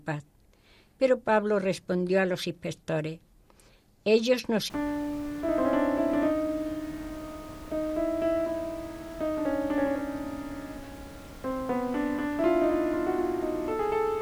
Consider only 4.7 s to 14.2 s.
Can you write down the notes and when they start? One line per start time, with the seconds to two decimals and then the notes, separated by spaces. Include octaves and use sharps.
4.74 D4
5.43 E4
5.48 D#4
5.58 C4
5.65 C#4
5.73 D4
5.97 E4
6.13 D4
6.22 D#4
7.71 D#4
7.96 E4
8.22 E4
8.46 E4
9.20 D#4
9.37 D4
9.45 C#4
9.70 D4
9.78 C#4
9.85 D4
9.95 C#4
11.44 C4
11.69 B3
11.94 D4
12.18 D4
12.39 E4
12.44 F4
12.62 D#4
12.69 E4
12.94 F4
13.06 F#4
13.18 F4
13.42 D#4
13.68 A4
13.79 G#4
13.92 A4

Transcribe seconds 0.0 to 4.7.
paz. Pero Pablo respondió a los inspectores, ellos nos